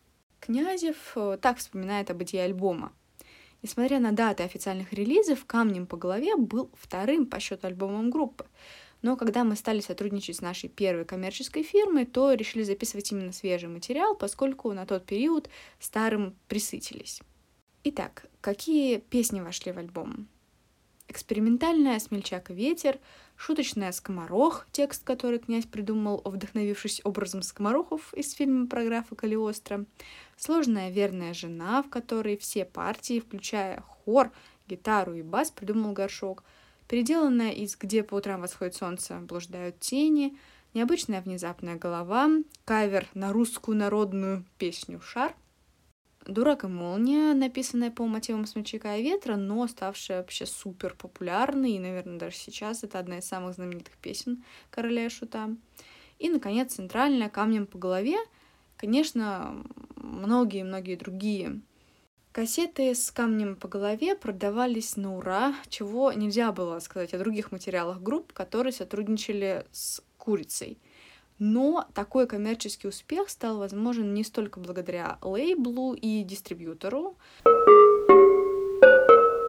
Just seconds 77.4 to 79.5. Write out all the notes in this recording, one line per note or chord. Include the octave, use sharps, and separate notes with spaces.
A#4
G#4
G4
C5
A#4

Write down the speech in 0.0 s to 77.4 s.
Князев э, так вспоминает об идее альбома. Несмотря на даты официальных релизов, «Камнем по голове» был вторым по счету альбомом группы. Но когда мы стали сотрудничать с нашей первой коммерческой фирмой, то решили записывать именно свежий материал, поскольку на тот период старым присытились. Итак, какие песни вошли в альбом? экспериментальная «Смельчак и ветер», шуточная «Скоморох», текст, который князь придумал, вдохновившись образом скоморохов из фильма про графа Калиостро, сложная «Верная жена», в которой все партии, включая хор, гитару и бас, придумал горшок, переделанная из «Где по утрам восходит солнце, блуждают тени», необычная внезапная голова, кавер на русскую народную песню «Шар», «Дурак и молния», написанная по мотивам «Смельчака и ветра», но ставшая вообще супер популярной, и, наверное, даже сейчас это одна из самых знаменитых песен «Короля и Шута». И, наконец, центральная «Камнем по голове», конечно, многие-многие другие. Кассеты с камнем по голове продавались на ура, чего нельзя было сказать о других материалах групп, которые сотрудничали с курицей. Но такой коммерческий успех стал возможен не столько благодаря лейблу и дистрибьютору,